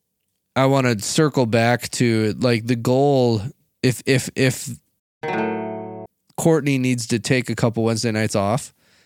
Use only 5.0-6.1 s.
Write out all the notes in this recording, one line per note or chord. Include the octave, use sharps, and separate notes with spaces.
D#3
F#3
A2
A3